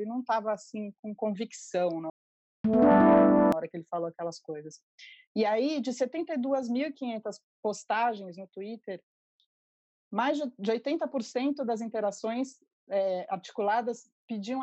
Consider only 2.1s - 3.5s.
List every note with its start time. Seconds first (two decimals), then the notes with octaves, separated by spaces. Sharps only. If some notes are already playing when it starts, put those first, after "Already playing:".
2.64 A3
2.73 B3
2.82 D4
2.91 G3
3.00 E4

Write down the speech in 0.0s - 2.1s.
não estava assim com convicção na